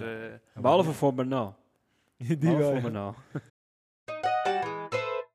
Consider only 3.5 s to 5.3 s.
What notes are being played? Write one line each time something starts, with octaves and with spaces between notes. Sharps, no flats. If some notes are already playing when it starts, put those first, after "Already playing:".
D#4
D#5 F#5
G3 F#4 A5
E3 G#3
A4 B4 C5 E5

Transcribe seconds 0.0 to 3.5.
eh, Behalve voor Bernal. Die Behalve wel, voor ja. Bernal.